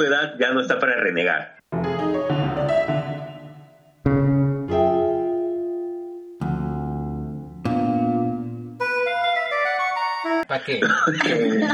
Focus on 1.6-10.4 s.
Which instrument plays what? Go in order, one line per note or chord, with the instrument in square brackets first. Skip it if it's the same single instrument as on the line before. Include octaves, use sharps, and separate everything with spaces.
[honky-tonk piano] F1
G#4
D#4
C#5
D3
C#2
D5
E5
D3
[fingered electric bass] C#3
[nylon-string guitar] F4 G#4 A4 E5 G5
[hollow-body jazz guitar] D2 [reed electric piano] F3 C4
[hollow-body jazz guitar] A#2 [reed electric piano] B3 D4 F5
[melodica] B4
F5
F5
E5
D5
F#5
C#6
A#5
E4